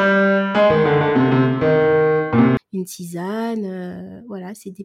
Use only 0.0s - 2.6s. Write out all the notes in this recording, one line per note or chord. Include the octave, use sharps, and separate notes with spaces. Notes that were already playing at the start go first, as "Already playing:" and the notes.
Already playing: G3
G#3
D#3
D3
D3
C3
C3
D#3
A#2
C3